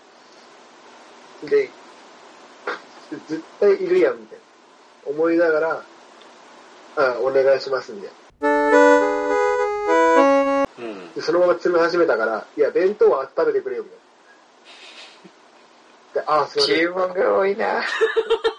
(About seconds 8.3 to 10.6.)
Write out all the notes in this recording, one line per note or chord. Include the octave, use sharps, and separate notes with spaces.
D4 A4
D4 B4
G#4
G#4
G#4
E4 B4
C#4 C#5
C#4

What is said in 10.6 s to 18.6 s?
うん。で、そのまま詰め始めたから、いや、弁当は温めてくれよ、みたいな。で、あ、すいません。注文が多いな。